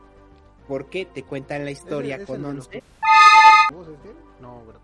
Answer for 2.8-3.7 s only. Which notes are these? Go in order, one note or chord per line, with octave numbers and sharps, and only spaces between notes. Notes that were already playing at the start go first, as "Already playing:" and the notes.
A5 D#6 C7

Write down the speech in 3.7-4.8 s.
tubos este? No, ¿verdad?